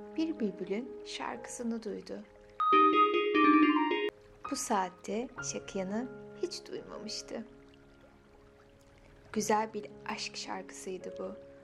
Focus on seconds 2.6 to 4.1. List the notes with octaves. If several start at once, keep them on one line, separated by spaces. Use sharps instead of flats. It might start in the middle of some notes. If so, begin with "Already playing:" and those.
Already playing: D#6
D#4 G4
F4 G#4
F4 G#4
D#4 G4 D6
D4
D#4
D4 F4
C6
A#5
F4 G#4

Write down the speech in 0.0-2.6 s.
bir bülbülün şarkısını duydu.